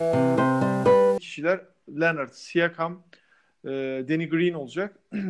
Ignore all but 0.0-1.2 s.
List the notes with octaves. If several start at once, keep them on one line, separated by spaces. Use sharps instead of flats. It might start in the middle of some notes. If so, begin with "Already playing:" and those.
Already playing: E3
C3
C3 C5
G3 C5
G3 B4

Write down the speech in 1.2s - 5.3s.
kişiler Leonard, Siakam, e, Danny Green olacak.